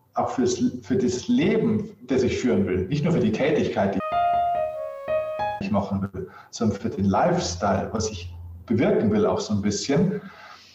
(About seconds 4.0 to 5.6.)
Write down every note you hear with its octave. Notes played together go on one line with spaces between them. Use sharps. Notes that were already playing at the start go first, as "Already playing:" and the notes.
Already playing: D#5
F5
F5
D#5
C#5
D#5
G#5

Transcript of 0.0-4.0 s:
auch fürs, für das Leben, das ich führen will, nicht nur für die Tätigkeit, die